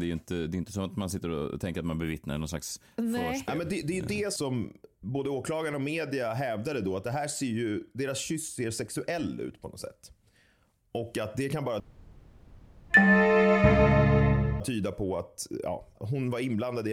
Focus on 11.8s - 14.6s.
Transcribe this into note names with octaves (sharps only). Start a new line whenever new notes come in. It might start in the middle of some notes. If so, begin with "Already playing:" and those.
G3 F4 A4 D#5 A6
C#2 A2